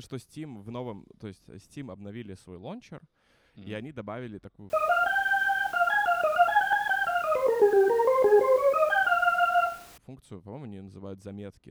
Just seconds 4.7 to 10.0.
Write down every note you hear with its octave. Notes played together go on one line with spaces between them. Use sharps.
D#5
F5
G5
F5
G#5
F5
D#5
F5
G#5
G5
G#5
G5
F5
D#5
C5
A#4
G#4
G4
A#4
C5
G#4
C5
C#5
D#5
G5
F5